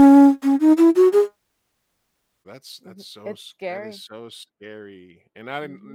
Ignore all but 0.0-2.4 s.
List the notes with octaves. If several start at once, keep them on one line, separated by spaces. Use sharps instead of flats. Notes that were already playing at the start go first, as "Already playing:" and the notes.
Already playing: C#4
C#4
D#4
E4
F#4
G#4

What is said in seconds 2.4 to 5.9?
That's that's so It's scary. So scary, and not in Mhm.